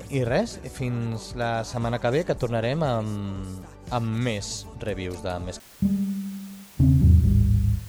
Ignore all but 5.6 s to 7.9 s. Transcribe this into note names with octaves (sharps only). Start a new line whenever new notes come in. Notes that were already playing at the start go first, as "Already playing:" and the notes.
G3 G#3
E1 C#3 C4 C#4
E2 G#2 C3 F#3
D1 G#1 G3